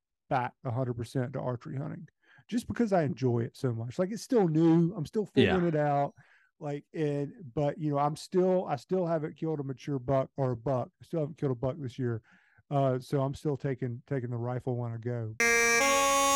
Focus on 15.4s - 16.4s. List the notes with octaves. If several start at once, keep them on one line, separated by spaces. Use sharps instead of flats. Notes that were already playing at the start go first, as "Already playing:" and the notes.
Already playing: A#3
C#4